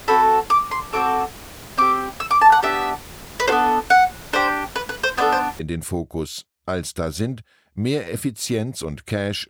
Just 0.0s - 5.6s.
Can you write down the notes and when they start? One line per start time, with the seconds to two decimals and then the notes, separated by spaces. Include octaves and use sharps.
0.08 C4 F#4 A4 B5
0.50 D6
0.71 C6
0.93 C4 F#4 A4 D6
1.77 C4 G4 D6
2.20 E6
2.31 D6
2.41 A5
2.52 F#5
2.63 B3 D4 G4 E5
3.40 B4
3.48 B3 D4 F#4 A4 C5
3.90 F#5
4.33 D4 G4 C5
4.76 B4
4.89 B4
5.03 C5
5.17 B3 D4 A4 C5
5.32 C5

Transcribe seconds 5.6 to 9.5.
in den Fokus als da sind mehr Effizienz und Cash,